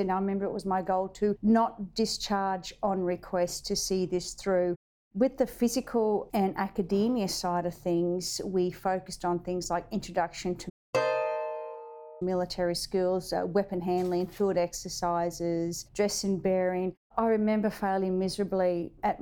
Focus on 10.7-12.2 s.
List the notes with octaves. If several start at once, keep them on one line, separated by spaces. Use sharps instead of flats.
A#4 C5 D#5 A5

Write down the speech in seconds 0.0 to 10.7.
And I remember it was my goal to not discharge on request to see this through. With the physical and academia side of things, we focused on things like introduction to